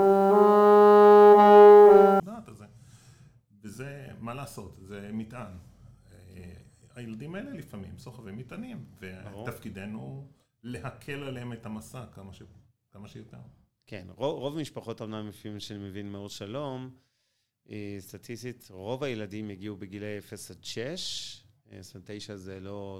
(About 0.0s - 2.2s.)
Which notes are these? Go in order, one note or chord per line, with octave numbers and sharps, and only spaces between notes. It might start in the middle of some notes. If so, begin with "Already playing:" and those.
Already playing: G3
G#3
G#3
G3